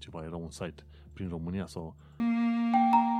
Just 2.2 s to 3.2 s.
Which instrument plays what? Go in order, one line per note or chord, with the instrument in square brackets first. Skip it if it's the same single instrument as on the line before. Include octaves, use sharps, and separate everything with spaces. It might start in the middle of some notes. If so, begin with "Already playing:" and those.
Already playing: [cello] A#3
[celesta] G5
A#5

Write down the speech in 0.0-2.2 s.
ceva era un site prin România sau